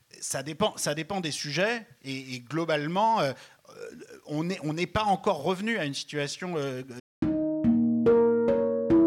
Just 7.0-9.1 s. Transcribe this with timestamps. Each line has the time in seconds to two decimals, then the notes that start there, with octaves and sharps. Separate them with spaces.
7.22 D#4
7.64 A#3
8.06 A#4
8.48 C#5
8.90 E4